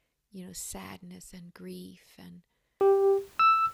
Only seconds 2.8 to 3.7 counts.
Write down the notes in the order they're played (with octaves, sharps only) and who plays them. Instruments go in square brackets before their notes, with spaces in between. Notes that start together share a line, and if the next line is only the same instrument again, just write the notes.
[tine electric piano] G4
E6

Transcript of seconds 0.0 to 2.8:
you know, sadness and grief and